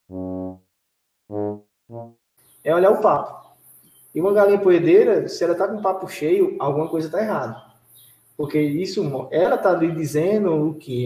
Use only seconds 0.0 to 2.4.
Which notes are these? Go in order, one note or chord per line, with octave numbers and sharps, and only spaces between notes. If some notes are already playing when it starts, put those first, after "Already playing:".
F#2
G#2
A#2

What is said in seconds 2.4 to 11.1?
é olhar o papo. E uma galinha poedeira, se ela está com o papo cheio, alguma coisa está errada. Porque isso, ela está lhe dizendo o que?